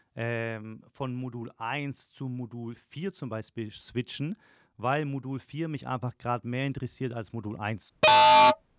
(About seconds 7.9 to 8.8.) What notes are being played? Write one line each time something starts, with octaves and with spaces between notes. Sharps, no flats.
D#5 A5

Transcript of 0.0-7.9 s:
ähm, von Modul 1 zu Modul 4 zum Beispiel switchen? weil Modul 4 mich einfach gerade mehr interessiert als Modul 1